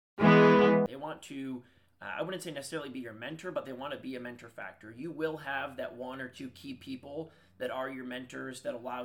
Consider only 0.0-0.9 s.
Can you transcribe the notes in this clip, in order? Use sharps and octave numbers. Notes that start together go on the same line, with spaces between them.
E3 G#3 B3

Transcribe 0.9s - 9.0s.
They want to uh, I wouldn't say necessarily be your mentor, but they want to be a mentor factor. You will have that one or two key people that are your mentors that allow